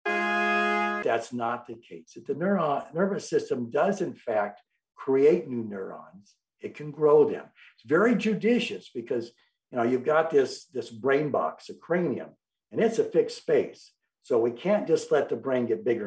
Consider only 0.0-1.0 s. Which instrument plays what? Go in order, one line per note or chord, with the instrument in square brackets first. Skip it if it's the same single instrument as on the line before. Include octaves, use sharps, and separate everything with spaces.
[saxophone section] G#3 F4 G#4